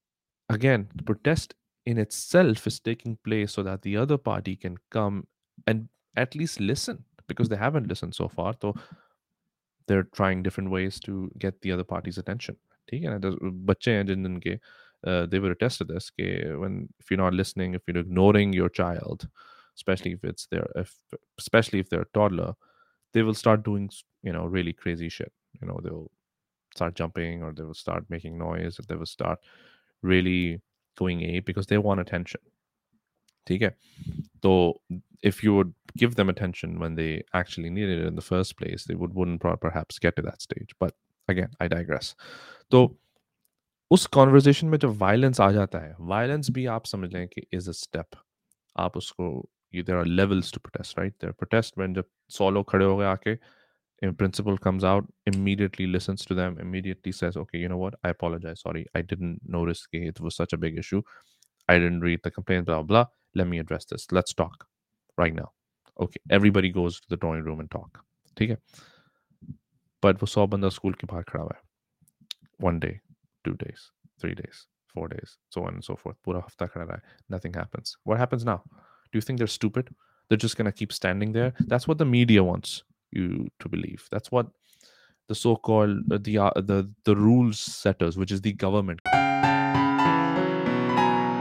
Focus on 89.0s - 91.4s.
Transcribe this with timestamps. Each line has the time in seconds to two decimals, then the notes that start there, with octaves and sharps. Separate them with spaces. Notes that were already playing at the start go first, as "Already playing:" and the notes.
89.06 F#5
89.12 C#3 F5 G5
89.43 C#3 G5 A5
89.74 C#3 B5
89.98 A5 B5
90.05 E3
90.36 F#3
90.66 B2
90.89 B5
90.97 F#3 G#5 A#5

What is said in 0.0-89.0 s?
again the protest in itself is taking place so that the other party can come and at least listen because they haven't listened so far so they're trying different ways to get the other party's attention. uh, they were attested this when if you're not listening if you're ignoring your child especially if it's their if, especially if they're a toddler they will start doing you know really crazy shit. You know they'll start jumping or they will start making noise or they will start really going a because they want attention. okay so if you would give them attention when they actually needed it in the first place they would wouldn't perhaps get to that stage. But again i digress. so उस conversation में जब violence आ जाता है violence भी आप समझ लें कि इज अ स्टेप आप उसको there are levels to protest right there protest जब सौ लोग खड़े हो गए आके principal comes out immediately listens to them immediately says okay you know what? I apologize. Sorry. I didn't notice it was such a big issue. I didn't read the complaint blah blah let me address this. Let's talk right now. Okay. Everybody goes to the drawing room and talk. Take है? But वो सौ बंदा school के बाहर days हुआ है. One days, days three days four days so one so fourth पूरा हफ्ता खड़ा रहा है. Nothing happens They're just gonna keep standing there. That's what the media wants you to believe. That's what the so-called uh, the uh, the the rules setters, which is the government.